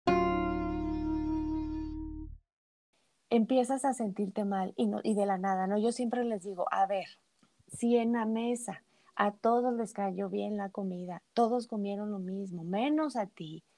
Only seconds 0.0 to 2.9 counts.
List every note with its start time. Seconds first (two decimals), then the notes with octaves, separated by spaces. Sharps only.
0.07 D1 F#3 C#4 F4 F#4
0.31 D#4